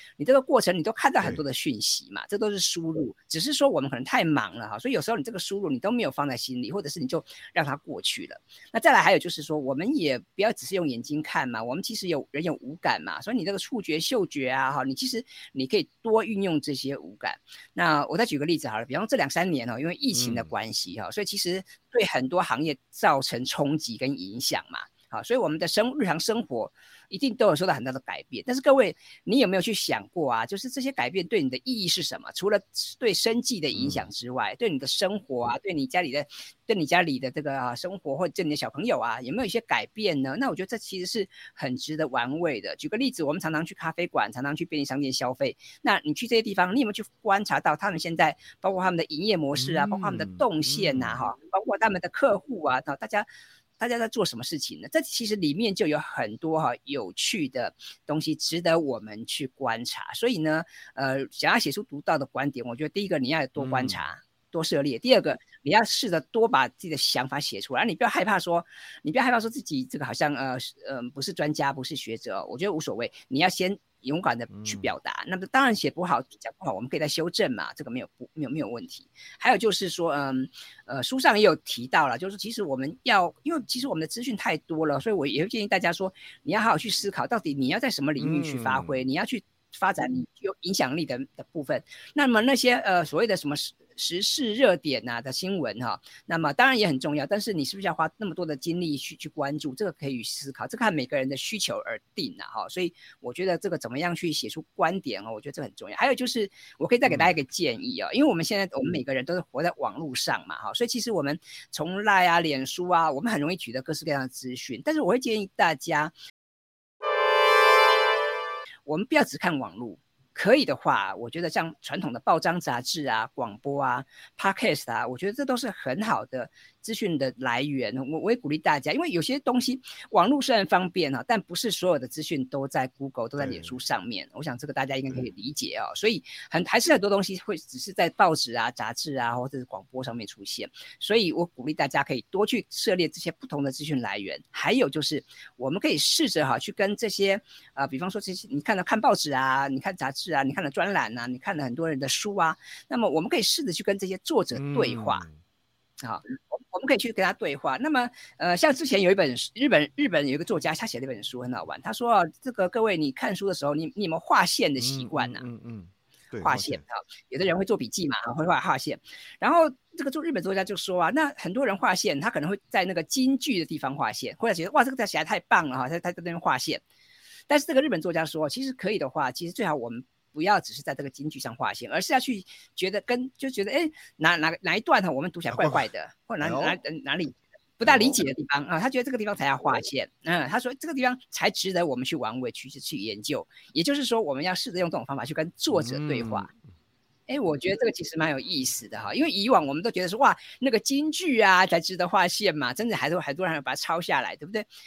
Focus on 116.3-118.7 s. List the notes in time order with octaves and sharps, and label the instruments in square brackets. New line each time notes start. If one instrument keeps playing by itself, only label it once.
[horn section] G#4 A4 B4 C5 D5 E5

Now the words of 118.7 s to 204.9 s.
我们不要只看网络。可以的话，我觉得像传统的报章杂志啊、广播啊、Podcast 啊，我觉得这都是很好的。资讯的来源，我我也鼓励大家，因为有些东西网络虽然方便哈，但不是所有的资讯都在 Google 都在脸书上面。我想这个大家应该可以理解哦。所以很还是很多东西会只是在报纸啊、杂志啊或者是广播上面出现。所以我鼓励大家可以多去涉猎这些不同的资讯来源。还有就是我们可以试着哈去跟这些啊、呃，比方说这些你看到看报纸啊，你看杂志啊，你看了专栏啊，你看了很多人的书啊，那么我们可以试着去跟这些作者对话。嗯好，我我们可以去跟他对话。那么，呃，像之前有一本日本日本有一个作家，他写了一本书很好玩。他说啊，这个各位你看书的时候，你你有没有划线的习惯呢？嗯嗯，对，划线啊，有的人会做笔记嘛，会画划线。然后这个做日本作家就说啊，那很多人划线，他可能会在那个金句的地方划线，或者觉得哇，这个字写得太棒了哈，他他在那边划线。但是这个日本作家说，其实可以的话，其实最好我们。不要只是在这个金句上划线，而是要去觉得跟就觉得哎哪哪哪一段哈，我们读起来怪怪的，或者哪哪哪里不大理解的地方啊，他觉得这个地方才要划线。嗯，他说这个地方才值得我们去玩味，去去研究。也就是说，我们要试着用这种方法去跟作者对话。哎，我觉得这个其实蛮有意思的哈，因为以往我们都觉得说哇，那个京剧啊才值得划线嘛，真的还是很多人把它抄下来，对不对？